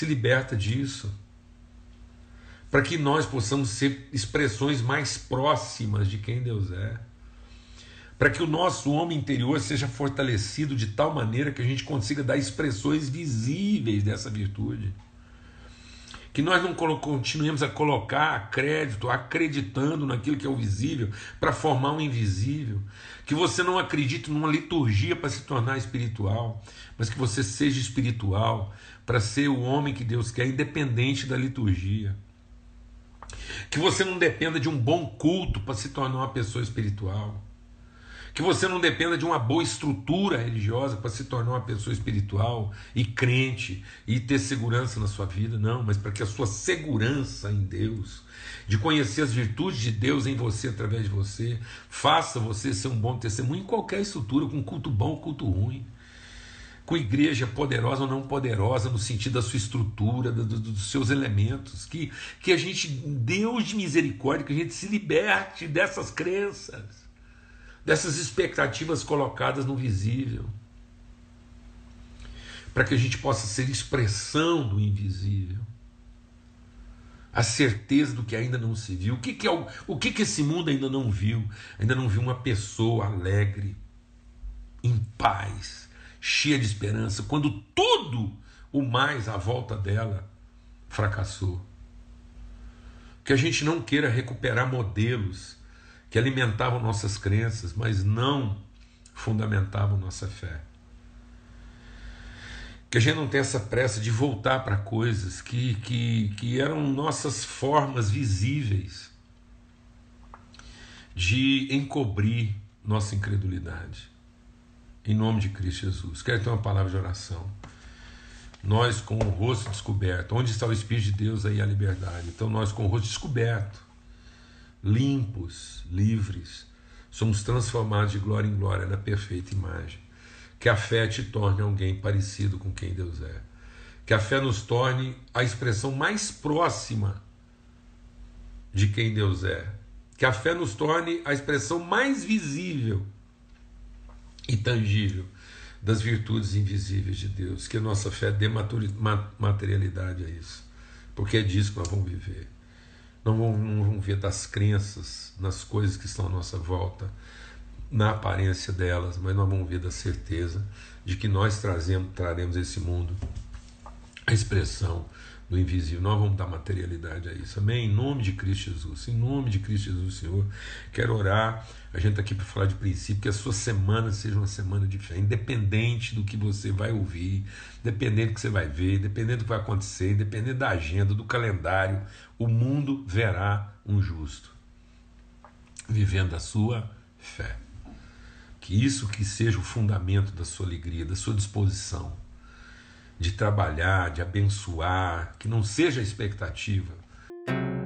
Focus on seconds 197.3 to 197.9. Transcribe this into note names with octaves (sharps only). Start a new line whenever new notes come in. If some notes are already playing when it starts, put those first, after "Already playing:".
Already playing: F4
C#2 C3 F#3 C4